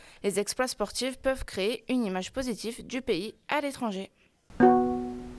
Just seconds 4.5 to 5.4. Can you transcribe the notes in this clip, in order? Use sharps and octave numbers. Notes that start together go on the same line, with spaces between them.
B3 F#4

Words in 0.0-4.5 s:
Les exploits sportifs peuvent créer une image positive du pays à l'étranger.